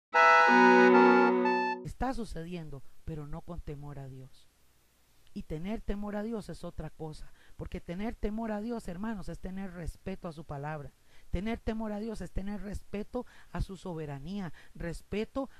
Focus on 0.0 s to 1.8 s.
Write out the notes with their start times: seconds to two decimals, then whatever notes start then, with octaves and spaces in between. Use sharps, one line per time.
0.15 B4 E5 G#5 A#5
0.51 F#3 B3
0.94 C#4 A#4 A5
1.45 A5